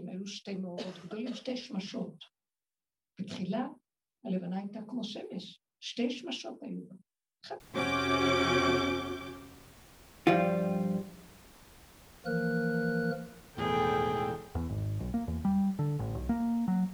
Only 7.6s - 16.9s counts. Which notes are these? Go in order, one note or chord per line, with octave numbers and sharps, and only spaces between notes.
F2 C3 C#4 F#4 D6 G6
G2 F3 G3 F4
E3 F3 A#3 A#4 F#6
E1 E2 A2 D#3 E3 G#4 A4 G5
E2
G#1
B1
A#3
E2
G3
D3
A1
B1
A#3
F#3